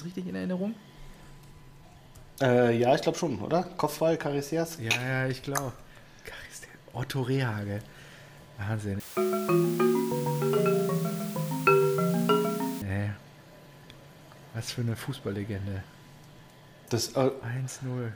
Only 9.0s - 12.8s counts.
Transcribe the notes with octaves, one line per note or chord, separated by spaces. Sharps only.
G#3 F#4
G#3
E3 F4
A#3
A#3 F#4
C#4
D3
D3
A#3 G4
F3 G#4
G4
G3
E3
G#3
G#3
D#3
C4
D3 G4
D3
F3
A#3
C#4 G#4
G#3
C4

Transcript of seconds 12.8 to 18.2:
ey. Was für eine Fußballlegende. Das, äh, 1-0.